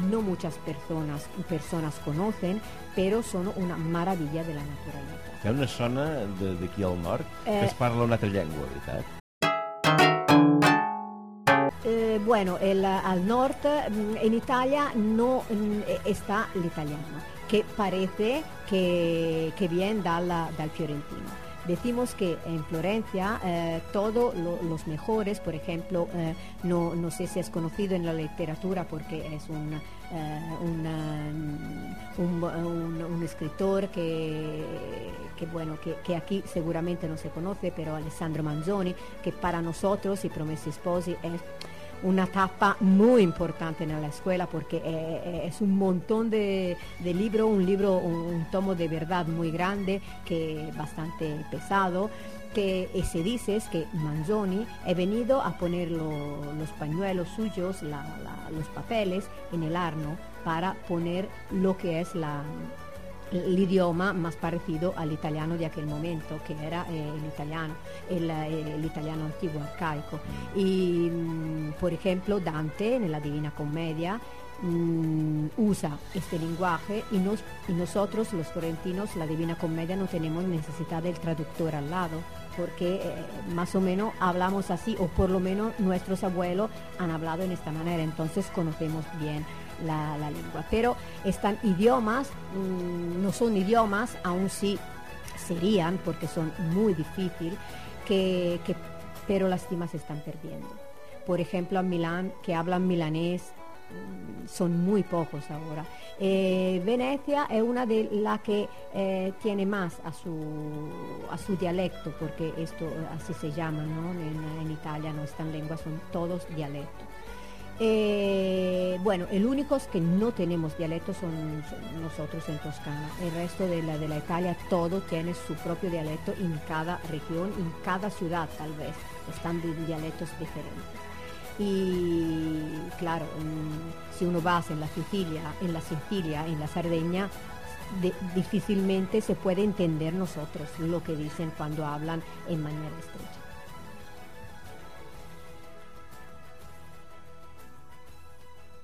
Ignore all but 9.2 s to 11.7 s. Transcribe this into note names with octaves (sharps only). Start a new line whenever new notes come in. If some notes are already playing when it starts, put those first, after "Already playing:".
G#4 E5
D#3 C5 E5
F#4 A#4 E5 F5
D3 E3 G#5
G#3 F#4 G5 A5
C#3 A3 G4 G#4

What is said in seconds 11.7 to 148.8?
Eh, bueno, el, al norte, mm, en Italia no mm, está l'italiano, que parece que, que viene dal, dal fiorentino. Decimos que en Florencia eh, todos lo, los mejores, por ejemplo, eh, no, no, sé si es conocido en la literatura porque es un, eh, un, un, un, escritor que, que bueno, que, que, aquí seguramente no se conoce, pero Alessandro Manzoni, que para nosotros y Promessi Sposi es una etapa muy importante en la escuela porque es un montón de, de libros, un libro, un, tomo de verdad muy grande que bastante pesado que se dice es que Manzoni ha venido a poner lo, los pañuelos suyos, los papeles en el arno para poner lo que es la, el idioma más parecido al italiano de aquel momento, que era eh, el italiano, el, el, italiano antiguo, arcaico. Y, mm, por ejemplo, Dante, en la Divina Comedia, mmm, usa este lenguaje y, nos, y nosotros, los florentinos, la Divina Comedia, no tenemos necesidad del traductor al lado porque eh, más o menos hablamos así, o por lo menos nuestros abuelos han hablado en esta manera, entonces conocemos bien la, lengua. Pero están idiomas, mmm, no son idiomas, aún sí serían, porque son muy difíciles, que, pero las cimas se están perdiendo. Por ejemplo, en Milán, que hablan milanés, son muy pocos ahora. Eh, Venecia es una de las que eh, tiene más a su, a su dialecto, porque esto así se llama ¿no? en, en, Italia, no están lenguas, son todos dialectos. Eh, bueno, el único que no tenemos dialectos son, nosotros en Toscana. El resto de la, de la Italia todo tiene su propio dialecto en cada región, en cada ciudad tal vez. Están dialectos diferentes y claro, si uno va en la Sicilia, en la Sicilia, en la Sardeña, de, difícilmente se puede entender nosotros lo que dicen cuando hablan en manera estrecha.